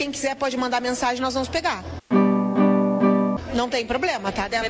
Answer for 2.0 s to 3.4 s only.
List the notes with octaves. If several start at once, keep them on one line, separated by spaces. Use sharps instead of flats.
B2 G3 D4 G4 D5
B2 G3 D4 G4 D5
B2 G3 D4 G4 D5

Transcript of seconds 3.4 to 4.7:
Não tem problema, tá, Débora?